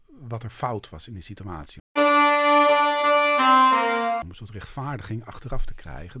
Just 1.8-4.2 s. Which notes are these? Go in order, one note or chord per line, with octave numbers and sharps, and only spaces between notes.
D4
D4
D4
C4
A#3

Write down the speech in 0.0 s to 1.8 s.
wat er fout was in die situatie.